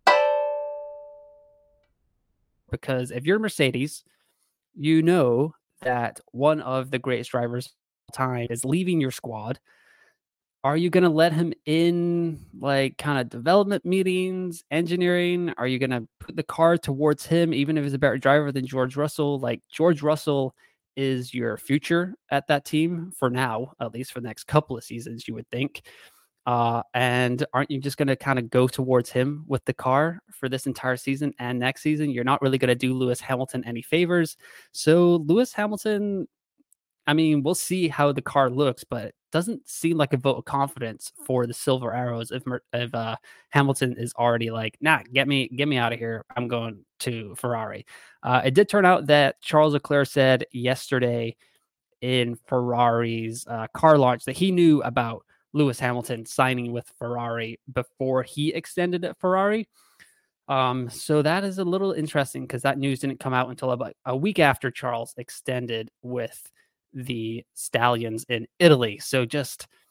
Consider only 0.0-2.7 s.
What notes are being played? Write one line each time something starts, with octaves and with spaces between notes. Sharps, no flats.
A4 C5 D5 G#5 B5